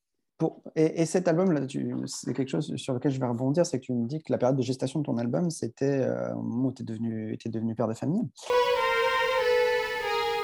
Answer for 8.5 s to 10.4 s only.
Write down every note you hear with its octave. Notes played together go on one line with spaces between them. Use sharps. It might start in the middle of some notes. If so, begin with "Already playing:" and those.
Already playing: B4 C#5
A#4 C5
A4 B4
G#4 A#4